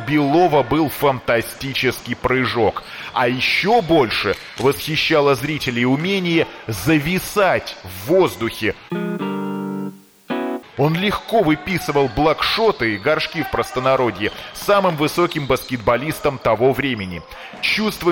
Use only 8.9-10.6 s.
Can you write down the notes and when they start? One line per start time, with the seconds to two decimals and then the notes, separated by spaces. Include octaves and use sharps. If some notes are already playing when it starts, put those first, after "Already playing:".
8.92 F3 G#3
9.19 D3 G3 A#4
10.30 B3 C#4 E4 F#4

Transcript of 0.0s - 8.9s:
Белова был фантастический прыжок. А еще больше восхищало зрителей умение зависать в воздухе,